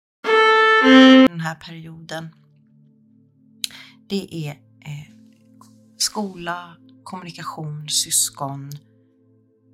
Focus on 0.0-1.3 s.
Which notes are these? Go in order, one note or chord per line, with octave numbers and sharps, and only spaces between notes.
A4
C4